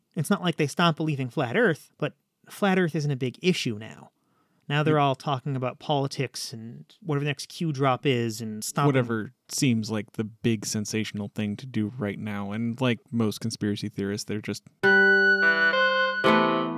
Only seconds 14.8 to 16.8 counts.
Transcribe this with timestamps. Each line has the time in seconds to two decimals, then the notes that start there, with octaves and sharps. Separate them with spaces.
14.83 G3 F#6
15.43 E3
15.73 C5
16.24 C3 E3 A3 B3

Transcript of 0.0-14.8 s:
It's not like they stopped believing flat earth, but flat earth isn't a big issue now. Now they're all talking about politics and whatever the next Q drop is and stop Whatever seems like the big sensational thing to do right now. And like most conspiracy theorists, they're just